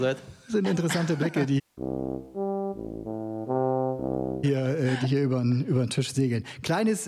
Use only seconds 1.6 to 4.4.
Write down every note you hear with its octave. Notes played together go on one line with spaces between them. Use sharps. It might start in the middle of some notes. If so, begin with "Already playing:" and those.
C2
G3
A1
A2
C3
C2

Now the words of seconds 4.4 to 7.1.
hier, äh, die hier über den, über den Tisch segeln. Kleines